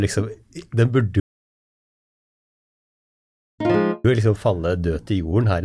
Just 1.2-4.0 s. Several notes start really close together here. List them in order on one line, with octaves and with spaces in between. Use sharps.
D#4 F4 F3 G#3